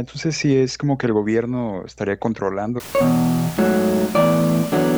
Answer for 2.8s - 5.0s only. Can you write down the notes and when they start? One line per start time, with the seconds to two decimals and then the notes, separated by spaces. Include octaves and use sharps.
2.95 C#5
3.00 E2 B2
3.58 G#2 F#3 A3
4.15 A2 E3 B3 D5
4.72 E2 D3 F#3 B3